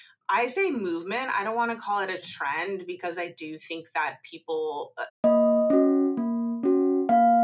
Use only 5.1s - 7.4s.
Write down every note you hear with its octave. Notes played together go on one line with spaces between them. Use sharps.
A#3 D#5
C#4 F#4
A#3
C#4 F#4
A#3 F5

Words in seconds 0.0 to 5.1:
I say movement. I don't want to call it a trend because I do think that people, uh,